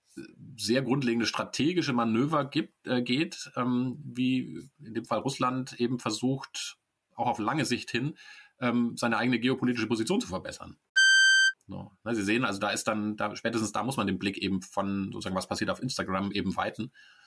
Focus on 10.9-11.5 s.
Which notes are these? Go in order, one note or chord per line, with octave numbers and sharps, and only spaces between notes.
G6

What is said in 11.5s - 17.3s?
No. Ne, Sie sehen, also da ist dann, da spätestens da muss man den Blick eben von sozusagen, was passiert auf Instagram eben weiten.